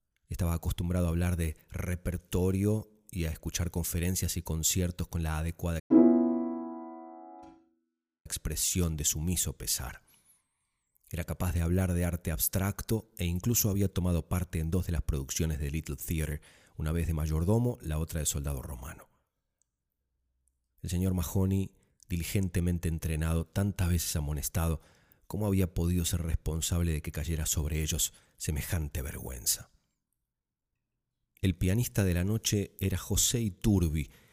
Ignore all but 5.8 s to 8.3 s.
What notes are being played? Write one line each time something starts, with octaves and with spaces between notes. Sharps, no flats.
B3 C#4 E4 F4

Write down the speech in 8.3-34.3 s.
expresión de sumiso pesar. Era capaz de hablar de arte abstracto e incluso había tomado parte en dos de las producciones de Little Theater, una vez de mayordomo, la otra de soldado romano. El señor Mahoney, diligentemente entrenado, tantas veces amonestado, ¿cómo había podido ser responsable de que cayera sobre ellos semejante vergüenza? El pianista de la noche era José Iturbi